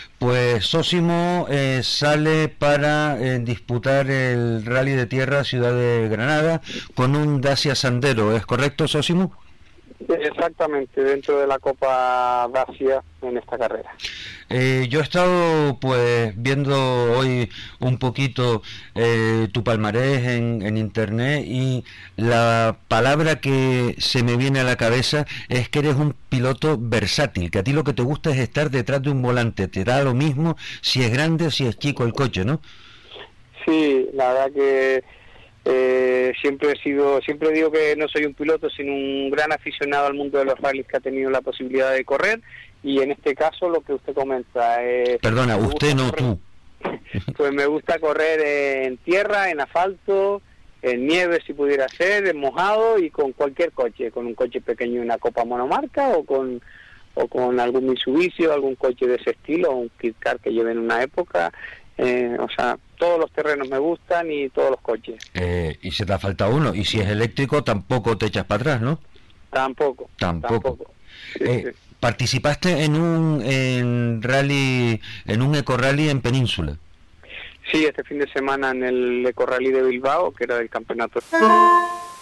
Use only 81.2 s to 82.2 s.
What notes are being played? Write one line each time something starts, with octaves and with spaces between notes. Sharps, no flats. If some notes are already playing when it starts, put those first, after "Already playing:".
E4
A3
F4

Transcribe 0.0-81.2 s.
Pues Sósimo eh, sale para eh, disputar el Rally de Tierra Ciudad de Granada con un Dacia Sandero, ¿es correcto Sósimo? Exactamente, dentro de la Copa Dacia en esta carrera. Eh, yo he estado pues viendo hoy un poquito eh, tu palmarés en, en, internet y la palabra que se me viene a la cabeza es que eres un piloto versátil, que a ti lo que te gusta es estar detrás de un volante, te da lo mismo si es grande o si es chico el coche, ¿no? Sí, la verdad que eh, siempre he sido, siempre digo que no soy un piloto, sino un gran aficionado al mundo de los rallies que ha tenido la posibilidad de correr y en este caso lo que usted comenta. Eh, Perdona, usted no, tú. Pues me gusta correr en tierra, en asfalto, en nieve si pudiera ser, en mojado y con cualquier coche, con un coche pequeño, una copa monomarca o con o con algún Mitsubishi o algún coche de ese estilo, o un kit car que lleve en una época. Eh, o sea, todos los terrenos me gustan y todos los coches. Eh, y se te falta uno. Y si es eléctrico, tampoco te echas para atrás, ¿no? Tampoco. Tampoco. Eh, participaste en un en rally, en un eco rally en Península. Sí, este fin de semana en el eco rally de Bilbao, que era el Campeonato